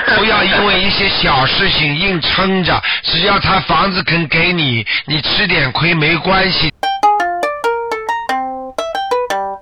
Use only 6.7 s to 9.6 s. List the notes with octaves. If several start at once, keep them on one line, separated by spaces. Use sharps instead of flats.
G5
G#4
F4
D5
A#4
A4
A#5
C4
E5
G5
B4
G3